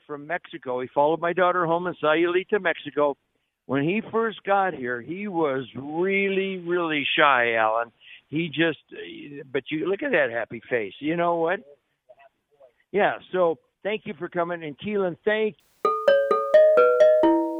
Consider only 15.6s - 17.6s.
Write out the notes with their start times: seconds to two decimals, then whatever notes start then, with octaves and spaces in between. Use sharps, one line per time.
15.85 A4
16.08 C#5
16.31 A4
16.54 D#5
16.77 B4
17.00 D#5
17.23 E4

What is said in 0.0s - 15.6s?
from Mexico, he followed my daughter home in Sayulita, Mexico. when he first got here, he was really, really shy, Alan. He just, but you look at that happy face. You know what? Yeah. So thank you for coming, and Keelan, thank